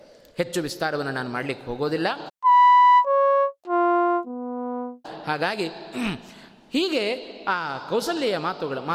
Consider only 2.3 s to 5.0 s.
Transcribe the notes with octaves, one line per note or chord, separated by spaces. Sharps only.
B5
C#5
F4
B3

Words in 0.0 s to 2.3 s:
ಹೆಚ್ಚು ವಿಸ್ತಾರವನ್ನು ನಾನು ಮಾಡಲಿಕ್ಕೆ ಹೋಗೋದಿಲ್ಲ.